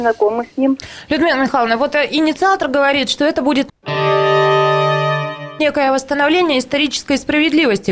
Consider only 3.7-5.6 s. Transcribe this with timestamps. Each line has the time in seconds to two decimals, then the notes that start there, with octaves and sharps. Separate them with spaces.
3.88 D3 G4 D5 D#5